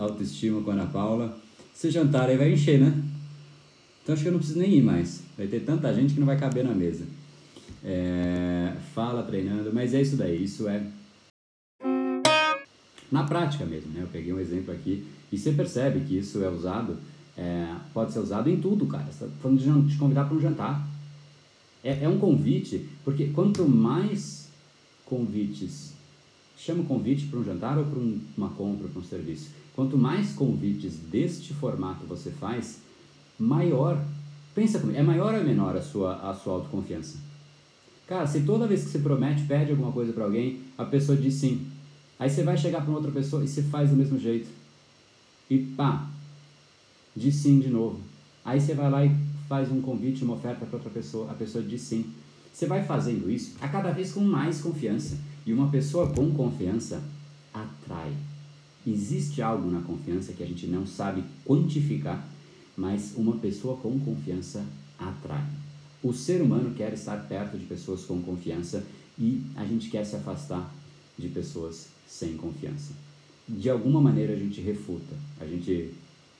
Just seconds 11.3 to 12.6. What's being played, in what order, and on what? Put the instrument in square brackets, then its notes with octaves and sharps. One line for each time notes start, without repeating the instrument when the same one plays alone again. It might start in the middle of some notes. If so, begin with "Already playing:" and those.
[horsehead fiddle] C4 F#4
[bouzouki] D#4 [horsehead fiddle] C#5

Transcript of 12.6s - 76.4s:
na prática mesmo, né? Eu peguei um exemplo aqui e você percebe que isso é usado, é, pode ser usado em tudo, cara. Você tá falando de te convidar para um jantar. É, é um convite, porque quanto mais convites, chama o convite para um jantar ou para um, uma compra, para um serviço, quanto mais convites deste formato você faz, maior, pensa comigo, é maior ou menor a sua, a sua autoconfiança? Cara, se toda vez que você promete, pede alguma coisa para alguém, a pessoa diz sim, Aí você vai chegar para outra pessoa e você faz do mesmo jeito. E pá, diz sim de novo. Aí você vai lá e faz um convite, uma oferta para outra pessoa, a pessoa diz sim. Você vai fazendo isso a cada vez com mais confiança. E uma pessoa com confiança atrai. Existe algo na confiança que a gente não sabe quantificar, mas uma pessoa com confiança atrai. O ser humano quer estar perto de pessoas com confiança e a gente quer se afastar de pessoas sem confiança. De alguma maneira a gente refuta, a gente,